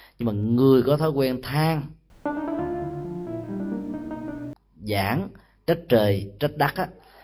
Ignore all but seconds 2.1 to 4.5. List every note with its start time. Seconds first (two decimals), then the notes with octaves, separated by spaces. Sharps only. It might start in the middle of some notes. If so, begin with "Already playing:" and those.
2.26 D4
2.37 D#4
2.48 E4
2.59 D2 F4
2.82 D3
3.05 F3
3.26 A#2 E4
3.44 D#4
3.49 G3
3.60 D4
3.72 A#3
3.77 D#4
3.94 C2 D#4
4.11 D#4
4.16 B2
4.28 D4